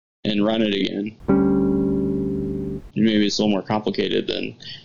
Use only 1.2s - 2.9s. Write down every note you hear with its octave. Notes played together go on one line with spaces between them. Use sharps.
D2 G3 C#4